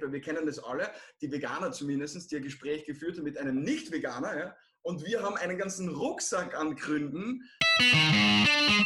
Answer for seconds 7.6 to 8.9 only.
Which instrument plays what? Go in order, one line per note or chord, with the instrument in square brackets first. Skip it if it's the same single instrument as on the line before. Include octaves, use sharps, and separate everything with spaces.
[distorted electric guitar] E5
B3
D#3
G#2
D4
G#3